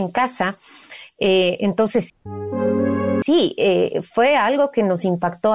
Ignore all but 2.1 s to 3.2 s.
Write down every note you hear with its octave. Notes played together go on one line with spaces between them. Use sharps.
G2 G#4
G3 A#3 C#4 C5
G2 C#5
C#5
G3 A#3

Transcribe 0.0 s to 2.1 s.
en casa. Eh, entonces